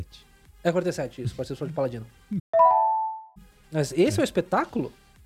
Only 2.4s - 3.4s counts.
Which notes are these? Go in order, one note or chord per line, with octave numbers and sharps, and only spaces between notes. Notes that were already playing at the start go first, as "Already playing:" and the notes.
E5
B5
F#5
A5